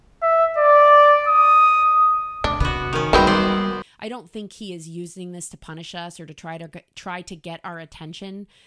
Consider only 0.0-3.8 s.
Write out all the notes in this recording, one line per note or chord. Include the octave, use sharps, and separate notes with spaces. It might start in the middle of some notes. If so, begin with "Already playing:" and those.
E5
D5
D#6
C3 D4
C3 B3 F#4
D#3 C#4
D#3 F#3 G3 A#3 C4 B4 C5 A#5
B3 C5 D5